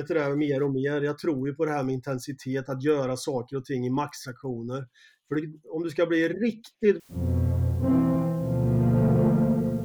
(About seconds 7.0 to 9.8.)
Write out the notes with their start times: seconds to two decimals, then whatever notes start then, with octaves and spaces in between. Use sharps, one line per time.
7.12 F2 B2
7.81 E3 F3 C4
8.40 D2 B2 F3 A3 A#3